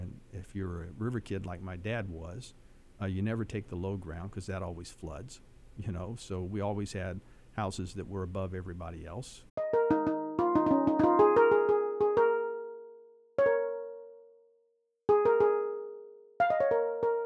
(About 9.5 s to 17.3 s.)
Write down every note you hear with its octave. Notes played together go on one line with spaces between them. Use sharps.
D#5
A#4
D#4
D#4
F4
D#4
D#4
C#4
D#4
D#4
F4
G#4
A#4
G#4
G#4
G#4
A#4
C#5
A#4
G#4
A#4
G#4
F5
D#5
C#5
A#4
A#4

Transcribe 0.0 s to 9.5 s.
And if you're a river kid like my dad was, uh, you never take the low ground because that always floods, you know. So we always had houses that were above everybody else.